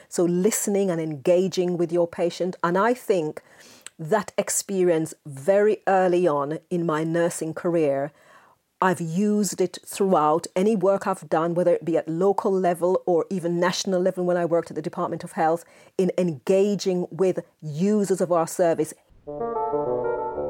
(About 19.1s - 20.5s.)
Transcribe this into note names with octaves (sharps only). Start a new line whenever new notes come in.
D3
A#3
A4
D3
B2
A#4
A4
D2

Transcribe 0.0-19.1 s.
So, listening and engaging with your patient. And I think that experience very early on in my nursing career I've used it throughout any work I've done, whether it be at local level or even national level when I worked at the Department of Health, in engaging with users of our service,